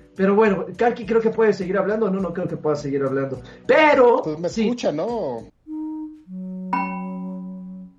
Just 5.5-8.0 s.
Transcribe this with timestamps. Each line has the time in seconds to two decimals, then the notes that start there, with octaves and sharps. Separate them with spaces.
5.67 D#4
6.27 F#3
6.73 C#4 G5 B5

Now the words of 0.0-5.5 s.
pero bueno, Karki creo que puede seguir hablando, no, no creo que pueda seguir hablando. Pero. Pues me escucha, ¿no?